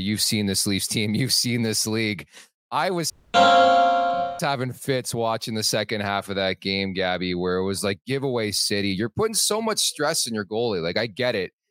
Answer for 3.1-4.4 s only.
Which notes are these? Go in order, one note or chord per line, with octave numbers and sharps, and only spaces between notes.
A#3 C4 C#4